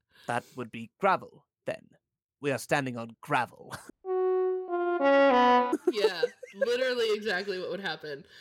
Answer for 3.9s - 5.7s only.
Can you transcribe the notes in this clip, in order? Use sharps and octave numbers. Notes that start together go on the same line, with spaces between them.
F#4
F4
C#4
B3